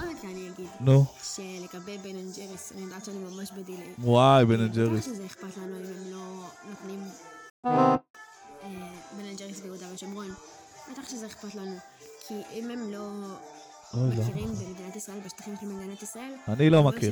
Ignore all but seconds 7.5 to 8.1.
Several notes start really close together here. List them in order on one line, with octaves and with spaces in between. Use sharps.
B3 D#3 C3 C4